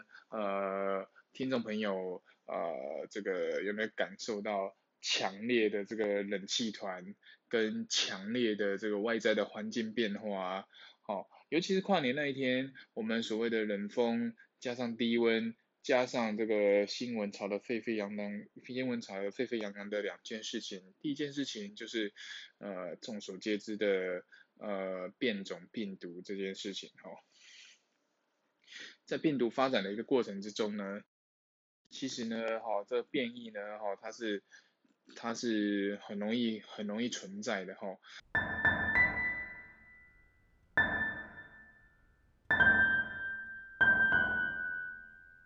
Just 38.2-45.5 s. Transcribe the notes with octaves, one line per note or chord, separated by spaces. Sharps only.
A6
A6
B6
A6
A6
G6
G6
F#6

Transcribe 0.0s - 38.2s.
呃，听众朋友，呃，这个有没有感受到强烈的这个冷气团跟强烈的这个外在的环境变化？好，尤其是跨年那一天，我们所谓的冷风加上低温。加上这个新闻炒得沸沸扬扬，新闻炒得沸沸扬扬的两件事情，第一件事情就是呃众所皆知的呃变种病毒这件事情哈，在病毒发展的一个过程之中呢，其实呢哈这变异呢哈它是它是很容易很容易存在的哈，